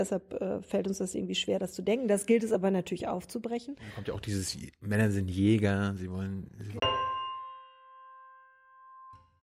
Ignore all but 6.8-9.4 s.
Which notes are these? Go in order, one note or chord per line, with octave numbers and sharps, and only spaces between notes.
C5 F7